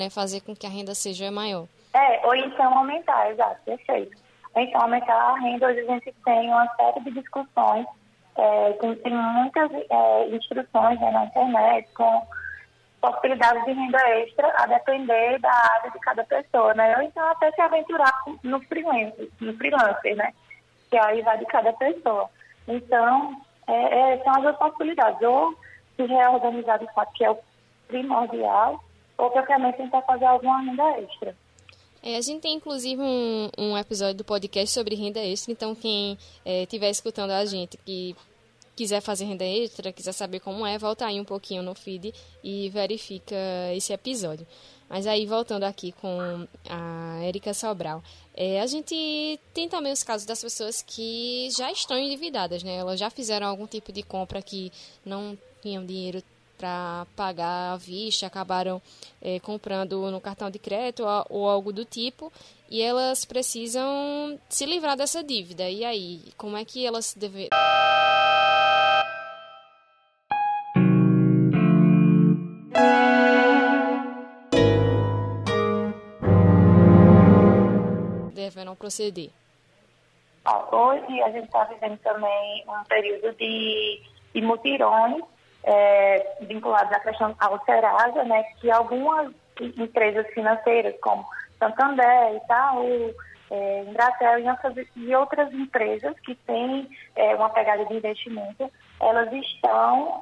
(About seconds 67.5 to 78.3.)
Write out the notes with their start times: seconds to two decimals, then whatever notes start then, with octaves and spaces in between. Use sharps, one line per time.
67.52 D#5 E5 G5
70.31 G#5
70.76 C3 D#3 F#3
71.53 D3 F3 A3
72.75 B3 C#4 E5 F#5 G#5
74.52 G#1 C#4 E4 A#4 B4
75.47 G#3 A#4 D6
76.22 A#1 G2 F3 G#3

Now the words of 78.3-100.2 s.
deverão proceder? Hoje a gente está vivendo também um período de, de mutirões é, vinculados à questão ao Serasa, né, que algumas empresas financeiras, como Santander, Itaú, é, Embratel e e outras empresas que têm é, uma pegada de investimento, elas estão